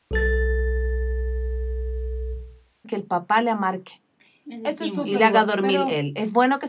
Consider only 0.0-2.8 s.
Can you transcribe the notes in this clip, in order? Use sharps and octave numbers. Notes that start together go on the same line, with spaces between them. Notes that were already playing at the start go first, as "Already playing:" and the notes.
B1 A4 A6